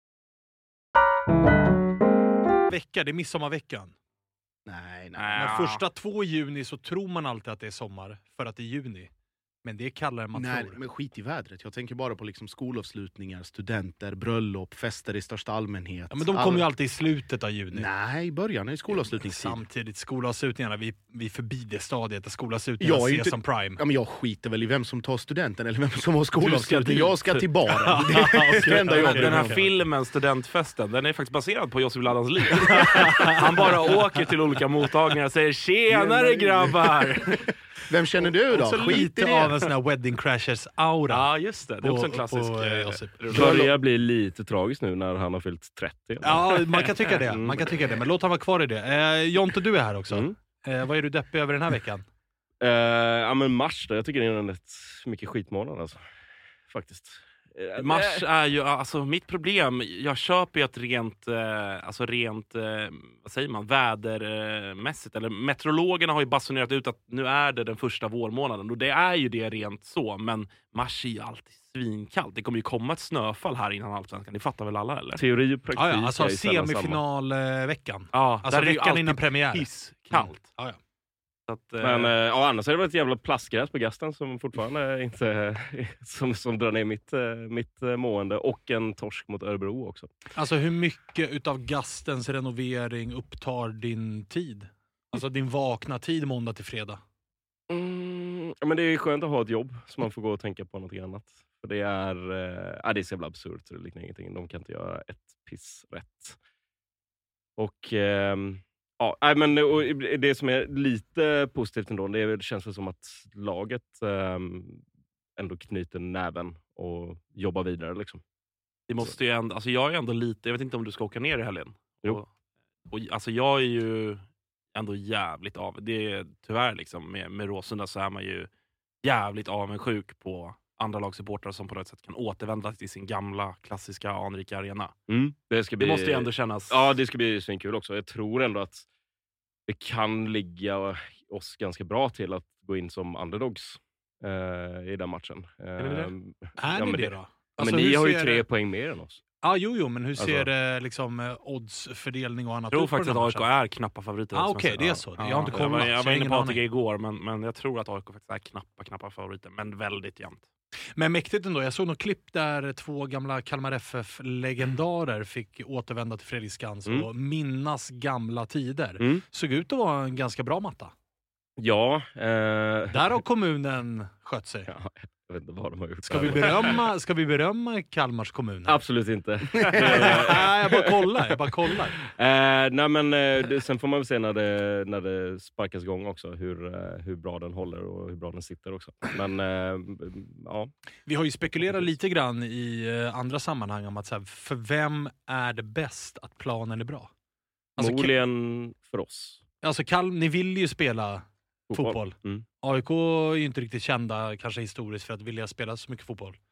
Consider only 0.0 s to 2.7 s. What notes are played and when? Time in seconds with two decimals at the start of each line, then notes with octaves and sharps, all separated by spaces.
0.95 C#5 A#5 B5 D6 F6 F#6
1.27 C#2 E3
1.44 G1 D2 G2 D#5 F#6 B6
1.66 F#3
2.01 G#3 A#3 C4
2.45 F4 G4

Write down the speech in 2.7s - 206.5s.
vecka. Det är midsommarveckan. Nej, nej. Ja. första två juni så tror man alltid att det är sommar, för att det är juni. Men det är kallare än man Nej, tror. men skit i vädret. Jag tänker bara på liksom skolavslutningar, studenter, bröllop, fester i största allmänhet. Ja, men de Alla- kommer ju alltid i slutet av juni. Nej, i början är skolavslutningstid. Samtidigt, skolavslutningarna, vi, vi är förbi det stadiet där skolavslutningarna ses inte- som prime. Ja, men jag skiter väl i vem som tar studenten eller vem som har skolavslutning. ska. Jag ska till baren. Det är det enda jag Den här filmen, Studentfesten, den är faktiskt baserad på Josef Laddans liv. Han bara åker till olika mottagningar och säger “Tjenare grabbar!” Vem känner du då? Också lite av en sån här wedding crashers-aura. Ja, just det. Det är också en klassisk... på, eh, eh. Börjar bli lite tragiskt nu när han har fyllt 30. eller? Ja, man kan tycka det. Man kan tycka det. Men låt han vara kvar i det. Eh, Jonte, du är här också. Mm. Eh, vad är du deppig över den här veckan? Eh, ja men mars då, jag tycker det är en rätt mycket skitmånad alltså. Faktiskt. Eh, Mars är ju, alltså mitt problem, jag köper ju att rent, eh, alltså rent, eh, vad säger man, vädermässigt, eller meteorologerna har ju basunerat ut att nu är det den första vårmånaden och det är ju det rent så, men mars är ju alltid svinkallt. Det kommer ju komma ett snöfall här innan Allsvenskan, det fattar väl alla eller? Teori och praktik Ja, ja, alltså semifinalveckan. Ja, Alltså där är det ju veckan alltid innan premiär. pisskallt. Ja, ja. Så att, eh, Men eh, ja, annars är det väl ett jävla plastgräs på gasten som fortfarande inte som, som drar ner mitt, eh, mitt eh, mående. Och en torsk mot Örebro också. Alltså hur mycket utav Gastens renovering upptar din tid? Alltså din vakna tid måndag till fredag? Mm, ja, men det är skönt att ha ett jobb så man får gå och tänka på något annat. För det är, eh, det är så jävla absurt så det liknar ingenting. De kan inte göra ett piss rätt. Och, ehm, ja, nej, men, det som är lite positivt ändå, det, är, det känns som att laget ehm, ändå knyter näven och jobbar vidare. Liksom. Det måste ju ändå, alltså jag är ändå lite, jag vet inte om du ska åka ner i helgen? Jo. Och, och, alltså jag är ju ändå jävligt av, det är tyvärr liksom med, med Råsunda så är man ju jävligt avundsjuk på andra lagsupportrar som på något sätt kan återvända till sin gamla klassiska anrika arena. Det, ska Det bli, måste ju ändå kännas... Ja, det ska bli svinkul också. Jag tror ändå att det kan ligga oss ganska bra till att gå in som underdogs eh, i den matchen. Är ni det? Ehm, Är ja, ni det då? Ja, Alltså, men ni har ju tre det- poäng mer än oss. Ja, jo, jo, men hur Alltså- ser eh, liksom, eh, oddsfördelning och annat Jag tror ut faktiskt att AIK är knappa favoriter. Ah, okej, jag det är så. Jag har inte Jag kollat, var, jag var inne ingen på ATG igår, men, men jag tror att AIK faktiskt är knappa, knappa favoriter. Men väldigt jämnt. Men mäktigt ändå. Jag såg något klipp där två gamla Kalmar FF-legendarer fick återvända till Fredriksskans Mm. och minnas gamla tider. Mm. Såg ut att vara en ganska bra matta. Ja. Eh, Där har kommunen skött sig. ja, jag vet inte vad de har gjort. Ska vi berömma, ska vi berömma Kalmars kommun? här? Absolut inte. Nej, jag bara kollar. Jag bara kollar. Eh, nej, men, eh, det, sen får man väl se när det, när det sparkas igång också hur, eh, hur bra den håller och hur bra den sitter också. Men eh, ja, Vi har ju spekulerat lite grann i eh, andra sammanhang om att så här, för vem är det bäst att planen är bra? Alltså, Ka- förmodligen för oss. alltså Kalm, ni vill ju spela fotboll. Mm. AIK är ju inte riktigt kända, kanske historiskt, för att vilja spela så mycket fotboll.